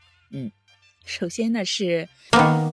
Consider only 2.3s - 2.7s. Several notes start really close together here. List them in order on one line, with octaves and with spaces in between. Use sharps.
A#3 B3 D#3